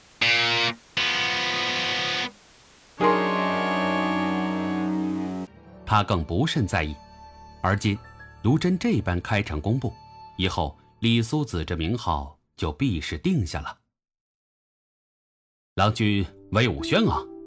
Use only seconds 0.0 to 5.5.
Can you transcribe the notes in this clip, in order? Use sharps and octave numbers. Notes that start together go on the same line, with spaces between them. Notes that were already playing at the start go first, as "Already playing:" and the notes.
A#2
F3 B3
F#2 D4 D#4 G#4 A#4 C#5 C6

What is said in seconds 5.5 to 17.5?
他更不甚在意。而今卢真这般开诚公布，以后李苏子这名号就必是定下了。郎君威武轩昂，